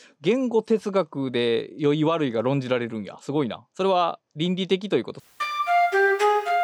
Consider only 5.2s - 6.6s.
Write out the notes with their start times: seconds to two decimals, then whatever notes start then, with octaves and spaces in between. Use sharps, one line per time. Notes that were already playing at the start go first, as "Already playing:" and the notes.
5.40 D6
5.67 F5
5.92 G4
6.19 G#4
6.46 F5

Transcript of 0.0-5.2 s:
言語哲学で良い悪いが論じられるんや。すごいな。それは倫理的ということ？